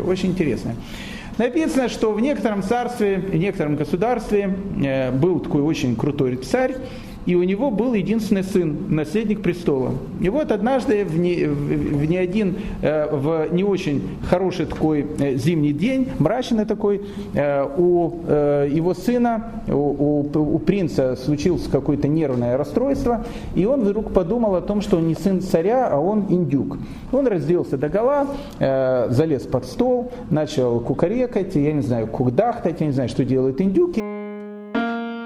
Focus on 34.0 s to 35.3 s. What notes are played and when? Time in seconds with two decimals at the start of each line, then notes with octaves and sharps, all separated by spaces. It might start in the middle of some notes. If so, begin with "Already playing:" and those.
Already playing: G#3
34.75 A#3